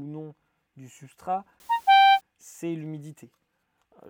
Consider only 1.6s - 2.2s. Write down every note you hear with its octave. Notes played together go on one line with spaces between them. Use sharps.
A#5
G5